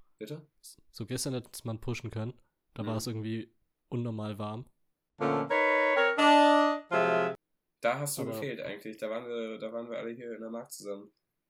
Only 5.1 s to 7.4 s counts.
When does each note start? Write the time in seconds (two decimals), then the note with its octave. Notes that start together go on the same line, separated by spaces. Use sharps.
5.20 A#2 D3 F3 A3 A#3 C#4
5.51 D#4 A#4 B4 C#5
5.96 C4 A#4 C#5
6.18 D4 D#5
6.91 C3 F3 F#3 G#3 F4 E5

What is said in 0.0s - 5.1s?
Bitte? So gestern hätte man pushen können. Da Mhm. war es irgendwie unnormal warm.